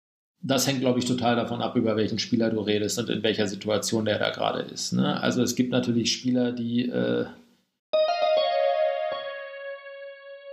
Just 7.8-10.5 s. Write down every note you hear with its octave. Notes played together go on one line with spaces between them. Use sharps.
D#5
F5
D#5
C#5
C#5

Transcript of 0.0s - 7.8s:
Das hängt, glaube ich, total davon ab, über welchen Spieler du redest und in welcher Situation der da gerade ist. Ne? Also es gibt natürlich Spieler, die äh,